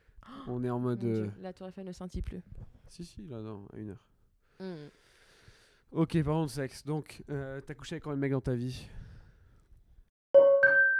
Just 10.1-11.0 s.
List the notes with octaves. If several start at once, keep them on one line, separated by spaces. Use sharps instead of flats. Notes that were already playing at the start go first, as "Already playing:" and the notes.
C#5
G6